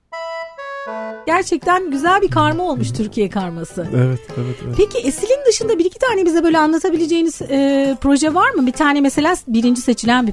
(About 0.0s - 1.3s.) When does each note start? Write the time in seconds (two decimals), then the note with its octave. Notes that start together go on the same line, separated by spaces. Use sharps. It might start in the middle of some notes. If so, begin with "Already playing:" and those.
0.13 E5 B5
0.58 C#5
0.87 A3 B4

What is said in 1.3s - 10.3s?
gerçekten güzel bir karma olmuş Türkiye karması. Evet, evet, evet. Peki Esil'in dışında bir iki tane bize böyle anlatabileceğiniz e, proje var mı? Bir tane mesela birinci seçilen bir